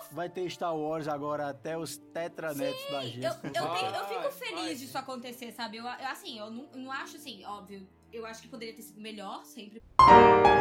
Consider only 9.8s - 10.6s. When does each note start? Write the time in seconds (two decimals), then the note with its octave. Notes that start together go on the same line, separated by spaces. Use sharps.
9.99 C6
10.07 G#2 G3 A#3 A#5
10.45 G#5